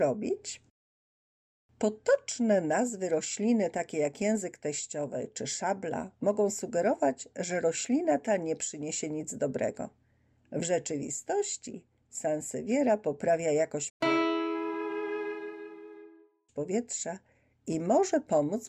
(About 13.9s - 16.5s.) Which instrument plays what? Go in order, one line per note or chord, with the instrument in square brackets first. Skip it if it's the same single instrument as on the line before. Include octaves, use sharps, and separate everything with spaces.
[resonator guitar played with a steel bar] E4 [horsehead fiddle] G#4